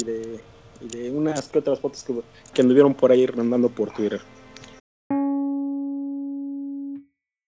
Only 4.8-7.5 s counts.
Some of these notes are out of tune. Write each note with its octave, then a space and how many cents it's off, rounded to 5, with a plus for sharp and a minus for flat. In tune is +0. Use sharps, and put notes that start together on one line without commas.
C#4 +10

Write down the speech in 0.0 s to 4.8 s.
de, y de unas que otras fotos que, que anduvieron por ahí rondando por Twitter.